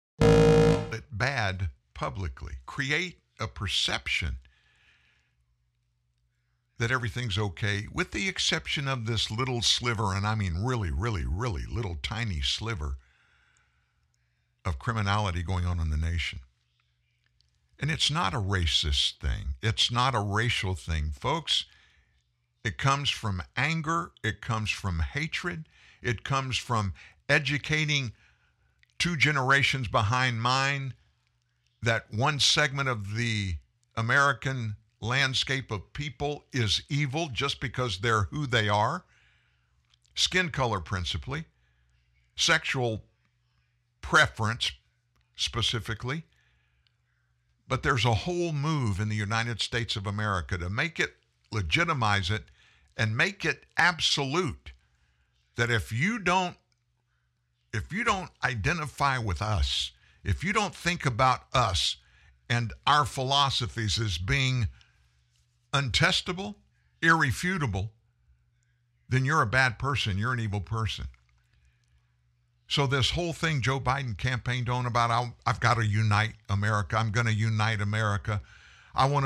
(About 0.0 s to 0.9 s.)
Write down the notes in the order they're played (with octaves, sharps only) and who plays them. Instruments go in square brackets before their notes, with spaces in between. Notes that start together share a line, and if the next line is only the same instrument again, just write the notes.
[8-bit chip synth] A1 [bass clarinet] D#3